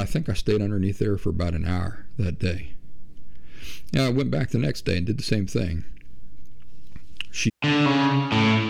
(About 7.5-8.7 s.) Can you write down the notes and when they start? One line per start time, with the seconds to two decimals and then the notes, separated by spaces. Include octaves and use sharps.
7.64 D3
7.86 C#3
8.32 A2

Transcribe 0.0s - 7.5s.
I think I stayed underneath there for about an hour that day. Yeah, I went back the next day and did the same thing. She